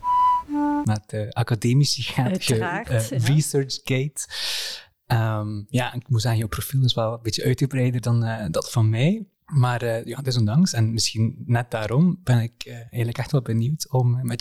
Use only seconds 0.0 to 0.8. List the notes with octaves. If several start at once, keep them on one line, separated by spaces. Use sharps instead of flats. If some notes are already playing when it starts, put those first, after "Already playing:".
B5
D4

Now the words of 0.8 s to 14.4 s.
met academici gaat, Uiteraard, ge, ResearchGate. Um, ja, ik moet zeggen, je profiel is wel een beetje uitgebreider dan dat van mij. Maar ja, desondanks, en misschien net daarom, ben ik eigenlijk echt wel benieuwd om met